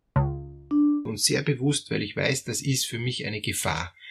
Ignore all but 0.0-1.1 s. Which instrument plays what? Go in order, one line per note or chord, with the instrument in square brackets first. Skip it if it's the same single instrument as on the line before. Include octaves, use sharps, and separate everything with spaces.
[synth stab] C#2
[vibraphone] D4